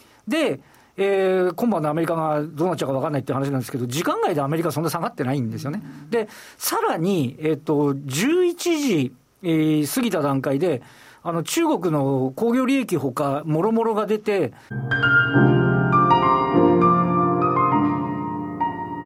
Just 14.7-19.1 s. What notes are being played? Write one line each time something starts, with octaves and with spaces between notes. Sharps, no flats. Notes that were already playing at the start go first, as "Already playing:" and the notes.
Already playing: C2 A#2 G#3 G6
G6
F6
D2 C3 F3 G#3
D6
A#5
C6
G2 F3 A#3
D6
D#6
C6
G2 D3 G#3 A#5
A#5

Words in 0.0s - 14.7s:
で、えー、今晩のアメリカがどうなっちゃうか分かんないっていう話なんですけど、時間外でアメリカそんな下がってないんですよね。で、さらに、えっ、ー、と、11時、えー、過ぎた段階で、あの、中国の工業利益ほか、もろもろが出て、